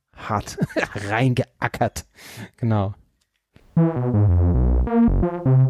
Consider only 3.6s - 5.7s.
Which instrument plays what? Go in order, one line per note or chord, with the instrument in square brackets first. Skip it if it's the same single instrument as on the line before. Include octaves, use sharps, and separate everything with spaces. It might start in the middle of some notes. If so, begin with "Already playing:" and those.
[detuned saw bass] E3
B2
G#2
F2
B1
A#3
F#1
F3
C3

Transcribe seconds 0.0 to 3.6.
Hart reingeackert. Genau.